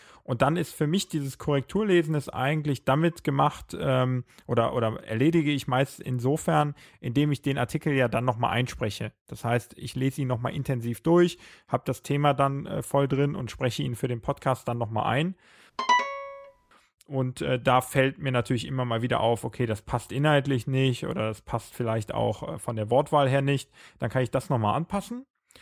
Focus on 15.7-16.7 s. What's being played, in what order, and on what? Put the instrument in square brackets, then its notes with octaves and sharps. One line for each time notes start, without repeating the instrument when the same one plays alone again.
[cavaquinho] C6
B5
C#5